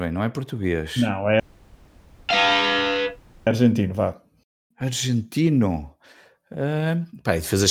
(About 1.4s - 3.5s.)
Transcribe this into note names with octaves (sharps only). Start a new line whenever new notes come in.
B4 F5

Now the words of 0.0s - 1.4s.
bem, não é português. Não, é